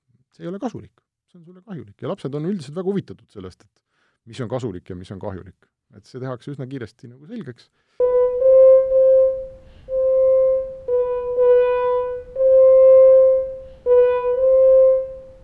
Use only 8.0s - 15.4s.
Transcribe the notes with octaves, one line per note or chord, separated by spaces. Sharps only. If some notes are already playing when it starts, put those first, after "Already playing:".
Already playing: B4
C5
C5
C5
B4
B4
C5
B4
C5